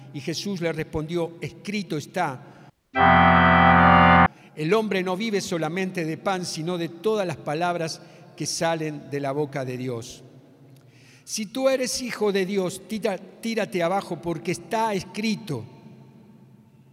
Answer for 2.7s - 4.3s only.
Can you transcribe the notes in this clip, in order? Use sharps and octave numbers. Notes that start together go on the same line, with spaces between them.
F2 C3 F3 B3 E5 G5
D5 F5